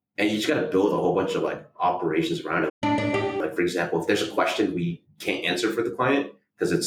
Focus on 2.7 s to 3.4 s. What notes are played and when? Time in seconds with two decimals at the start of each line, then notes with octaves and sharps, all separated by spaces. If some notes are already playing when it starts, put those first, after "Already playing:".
2.83 D4
2.98 D4
3.14 G4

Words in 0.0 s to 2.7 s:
and you just got to build a whole bunch of like operations around it.